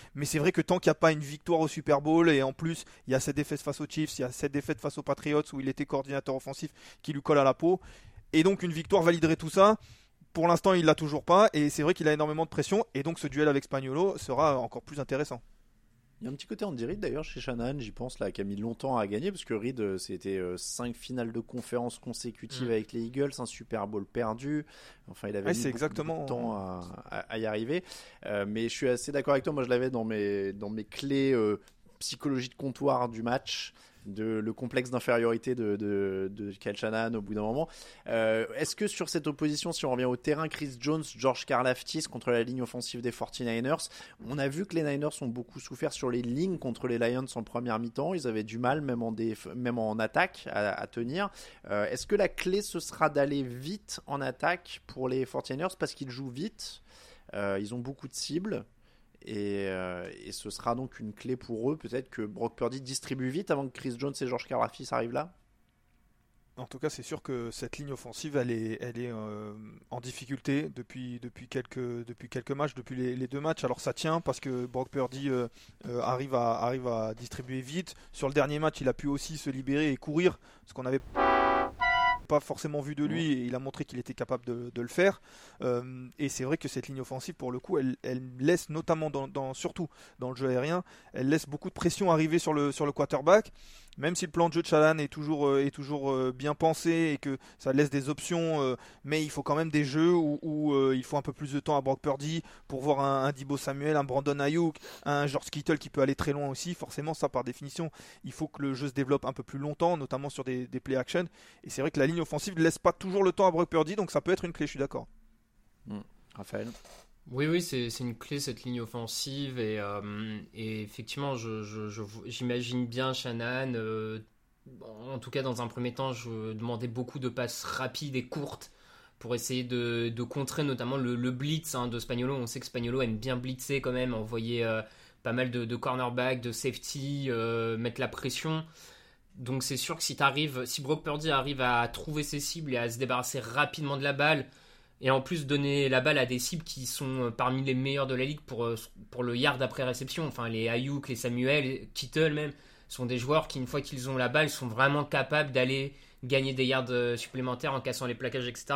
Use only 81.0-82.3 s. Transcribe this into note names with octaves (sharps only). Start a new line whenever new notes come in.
B3 C#4 E4 F#4 G4
F5 F#5 B5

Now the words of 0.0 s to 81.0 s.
Mais c'est vrai que tant qu'il n'y a pas une victoire au Super Bowl et en plus il y a cette défaite face aux Chiefs, il y a cette défaite face aux Patriots où il était coordinateur offensif qui lui colle à la peau. Et donc une victoire validerait tout ça. Pour l'instant, il l'a toujours pas et c'est vrai qu'il a énormément de pression et donc ce duel avec Spagnolo sera encore plus intéressant. Il y a un petit côté Andy Reid d'ailleurs chez Shanahan, j'y pense là, qui a mis longtemps à gagner parce que Reid euh, c'était euh, cinq finales de conférence consécutives mm. avec les Eagles, un Super Bowl perdu. Enfin, il avait mis exactement... de temps à, y arriver. Euh, mais je suis assez d'accord avec toi. Moi, je l'avais dans mes dans mes clés psychologie de comptoir du match de le complexe d'infériorité de, de, de au bout d'un moment. Euh, est-ce que sur cette opposition, si on revient au terrain, Chris Jones, George Karlaftis contre la ligne offensive des 49ers, on a vu que les Niners ont beaucoup souffert sur les lignes contre les Lions en première mi-temps. Ils avaient du mal, même en, même en attaque, à, tenir. Euh, est-ce que la clé, ce sera d'aller vite en attaque pour les 49ers parce qu'ils jouent vite Euh, ils ont beaucoup de cibles. Et, euh, et ce sera donc une clé pour eux. Peut-être que Brock Purdy distribue vite avant que Chris Jones et George Karlaftis arrivent là? En tout cas, c'est sûr que cette ligne offensive, elle est, elle est euh, en difficulté depuis, depuis, quelques, depuis quelques matchs, depuis les, les deux matchs. Alors ça tient parce que Brock Purdy euh, euh, arrive, à, arrive à distribuer vite. Sur le dernier match, il a pu aussi se libérer et courir, ce qu'on n'avait